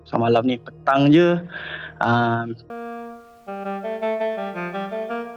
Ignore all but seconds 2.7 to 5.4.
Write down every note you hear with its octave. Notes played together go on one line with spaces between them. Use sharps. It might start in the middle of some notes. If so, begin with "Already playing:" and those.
Already playing: A#3
G3
G3
A3
A3
A3
G3
F3
G3
A3
A#3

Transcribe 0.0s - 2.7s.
Pasar malam ni petang je. Uh,